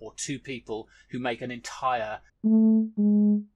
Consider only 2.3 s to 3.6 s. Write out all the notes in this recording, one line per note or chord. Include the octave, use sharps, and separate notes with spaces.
A3
G#3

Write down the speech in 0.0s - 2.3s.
or two people who make an entire